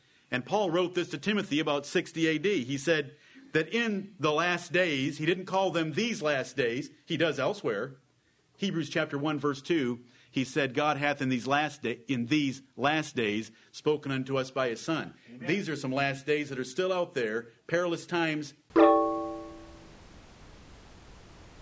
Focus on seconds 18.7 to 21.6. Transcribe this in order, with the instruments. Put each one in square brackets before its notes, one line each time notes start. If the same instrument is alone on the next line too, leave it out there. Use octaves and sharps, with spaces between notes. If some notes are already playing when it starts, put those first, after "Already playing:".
[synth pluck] E4 G4 A4 D5 G5 C#6